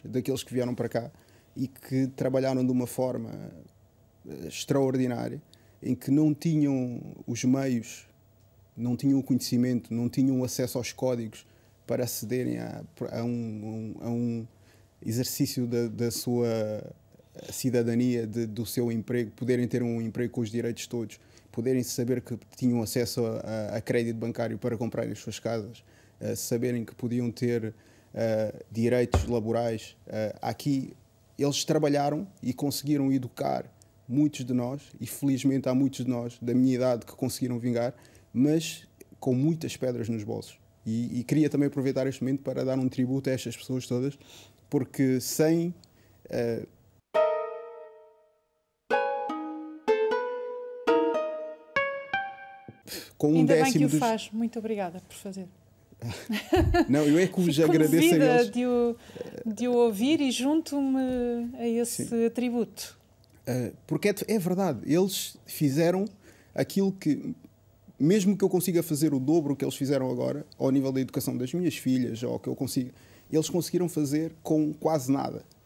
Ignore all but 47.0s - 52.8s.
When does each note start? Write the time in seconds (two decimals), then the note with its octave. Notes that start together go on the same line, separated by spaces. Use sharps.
47.14 A4 A#4 D#5 E5
48.90 B4 C#5 G#5
49.29 D#4
49.88 A4 C5
50.11 B4
50.87 D#4 E4 A#4 A#5
51.14 D#5
51.76 C#5
52.14 G5